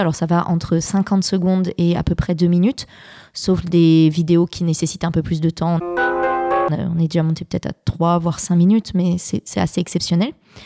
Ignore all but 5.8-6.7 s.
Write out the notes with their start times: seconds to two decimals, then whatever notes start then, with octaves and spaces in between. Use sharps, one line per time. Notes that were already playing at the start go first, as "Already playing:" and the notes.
Already playing: F3
5.97 G#3 C4 B4
6.23 F3 C5
6.50 G#3 C4 C#5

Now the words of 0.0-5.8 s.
Alors ça va entre 50 secondes et à peu près 2 minutes, sauf des vidéos qui nécessitent un peu plus de temps.